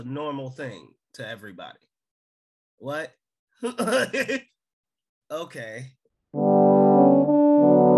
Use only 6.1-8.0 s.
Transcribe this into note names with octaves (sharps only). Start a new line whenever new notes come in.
D3 G3 B3
C#4
D4
D3 F#3 B3